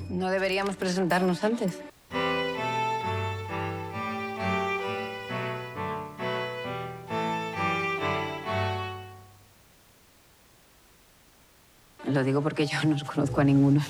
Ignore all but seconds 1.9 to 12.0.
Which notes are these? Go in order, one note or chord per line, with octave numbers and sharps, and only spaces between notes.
E2 C3 G3 B4
B2 A3 A4
G2 F#3 A3 A4
G2 E3 G3 A4
A2 G3 G4
F#2 F#3 A3 G4
A2 G3 B4
B2 F#3 A3
F#2 D3 A3
B2 F#3 A3 B4
E2 B2 G3
A2 E3 A3 A4
F#2 E3 G3 G4
F#2 D3 G3 E4
G2 F#3 A3 F#4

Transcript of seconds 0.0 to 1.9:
No deberíamos presentarnos antes.